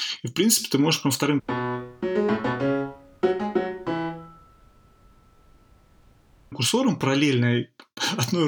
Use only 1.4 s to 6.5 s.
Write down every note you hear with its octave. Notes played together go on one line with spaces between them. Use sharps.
B2 B3
F#3
G#3
A2 A3
B2 B3
C#3 C#4
F#3 F#4
G#3 G#4
F#3 F#4
E3 E4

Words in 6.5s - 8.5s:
курсором параллельно одной